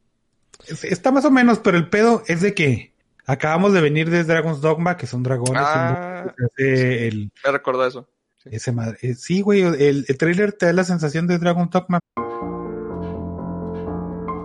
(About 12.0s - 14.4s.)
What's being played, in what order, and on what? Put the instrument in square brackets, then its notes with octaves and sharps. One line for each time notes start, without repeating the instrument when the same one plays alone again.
[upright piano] A#2 C6
A#1
A3
F1
F1
F1
A3
A#1
A3
C6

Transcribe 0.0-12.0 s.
Está más o menos, pero el pedo es de que Acabamos de venir de Dragon's Dogma, que son dragones. Ah, el, el, me recordó eso. Sí. Ese madre, eh, sí, güey, el, el trailer te da la sensación de Dragon's Dogma,